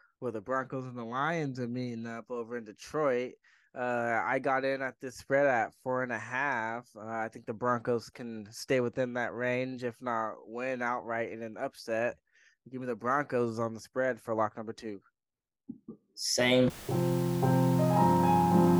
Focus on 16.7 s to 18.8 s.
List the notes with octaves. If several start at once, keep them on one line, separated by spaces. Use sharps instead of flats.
C3 F3 C4
C3 F3 C4 G5
D#5
G#5
G2 F3 C4 A#5
G#5
G2 F3 C4